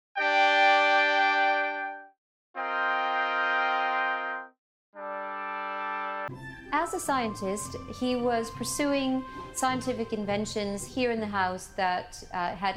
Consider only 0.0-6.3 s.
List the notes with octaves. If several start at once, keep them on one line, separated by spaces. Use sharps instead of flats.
D4 G4 D5 G5
C4 F4 A#4 D#5 G5
G3 D4 A4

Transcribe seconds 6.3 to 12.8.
As a scientist, he was pursuing scientific inventions here in the house that uh, had